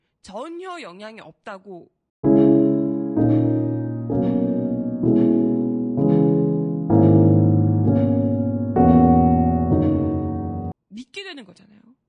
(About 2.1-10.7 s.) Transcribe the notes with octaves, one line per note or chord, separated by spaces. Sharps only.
C#3 G#3 C#4 E4
A#2 A#3 C#4 D#4
B2 F#3 A#3 C#4
B2 G#3 C#4 E4
C#3 E3 G#3
G#2 D#3 A#3 C#4 E4
B2 A#3 C#4
E2 B2 A#3 C#4 F#4
F#2 C#3 F#3 A#3 D#4